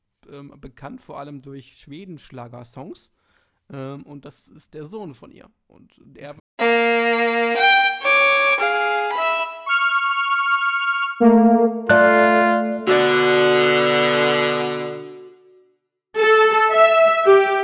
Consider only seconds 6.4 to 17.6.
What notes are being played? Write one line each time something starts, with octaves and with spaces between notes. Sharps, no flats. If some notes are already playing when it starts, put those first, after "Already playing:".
A#3
G5
C#5 D6
G#4 F5
E5 B5
C#6 F6
A3 A#3
A3 F4 D5 F#6
B2 D3 F#4 D5
A4
E5
G4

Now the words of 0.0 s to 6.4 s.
ähm, bekannt vor allem durch Schwedenschlager-Songs. Ähm, und das ist der Sohn von ihr. Und er okay.